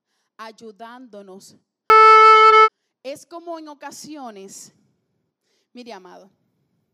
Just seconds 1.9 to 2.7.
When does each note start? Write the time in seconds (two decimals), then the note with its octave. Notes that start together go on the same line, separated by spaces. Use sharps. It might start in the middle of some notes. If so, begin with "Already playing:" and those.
Already playing: A4
2.51 A4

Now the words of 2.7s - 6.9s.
Es como en ocasiones, mire amado,